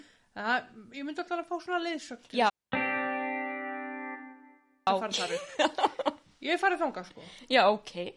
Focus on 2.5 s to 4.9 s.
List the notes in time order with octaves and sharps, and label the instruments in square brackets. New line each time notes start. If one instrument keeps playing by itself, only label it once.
[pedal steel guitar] C4 D4 G4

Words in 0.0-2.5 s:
Það, ég myndi alltaf að fá svona leiðsögn til Já.